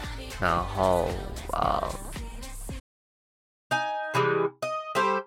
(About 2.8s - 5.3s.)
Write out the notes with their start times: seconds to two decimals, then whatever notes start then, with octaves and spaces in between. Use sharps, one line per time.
3.71 D#4 G#5
4.14 C3 E3 G3 G#3
4.62 D#5
4.95 G3 G4 A4 C5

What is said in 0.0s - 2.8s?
然后呃，